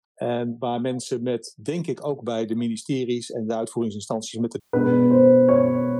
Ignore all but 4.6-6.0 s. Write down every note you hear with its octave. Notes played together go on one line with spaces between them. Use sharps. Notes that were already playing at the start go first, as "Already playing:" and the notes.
B2 G#3 B3 D4 B4
C5
C#5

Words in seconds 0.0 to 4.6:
En waar mensen met, denk ik ook bij de ministeries en de uitvoeringsinstanties, met de